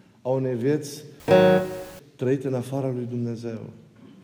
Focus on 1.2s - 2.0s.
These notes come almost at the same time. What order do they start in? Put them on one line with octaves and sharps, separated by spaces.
D#3 F#3 G#2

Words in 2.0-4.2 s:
trăite în afara lui Dumnezeu.